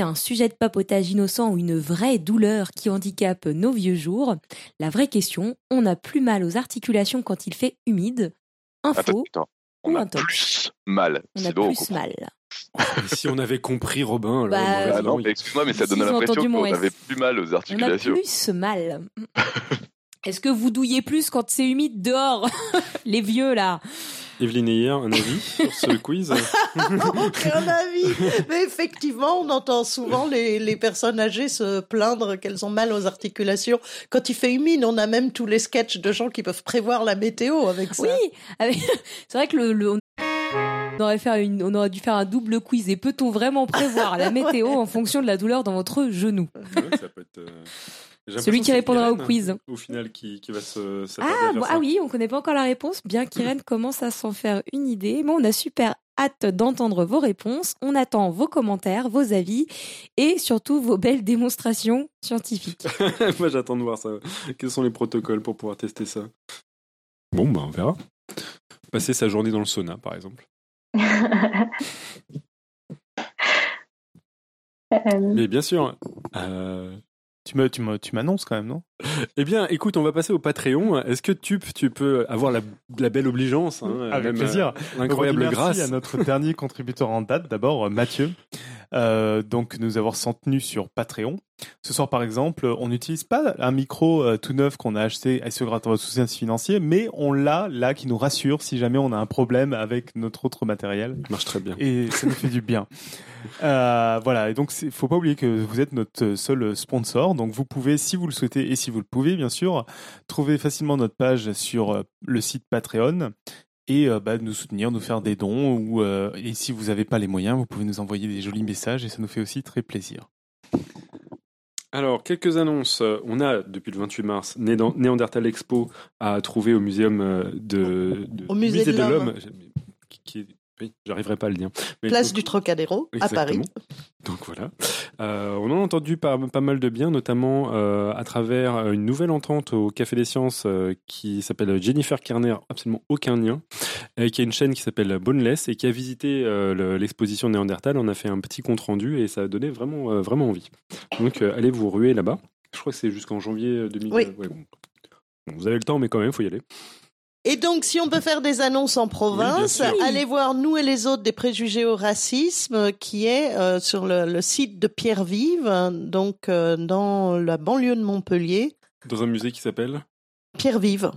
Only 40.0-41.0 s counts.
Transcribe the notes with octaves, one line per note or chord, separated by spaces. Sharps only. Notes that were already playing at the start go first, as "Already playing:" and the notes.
D#4 C#5
C3 G#4